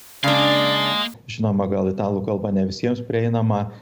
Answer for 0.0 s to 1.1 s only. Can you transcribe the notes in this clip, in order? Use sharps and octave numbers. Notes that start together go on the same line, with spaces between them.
C#3 G#3 A#3 D4 D5 F5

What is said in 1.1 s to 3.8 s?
žinoma, gal italų kalba ne visiems prieinama,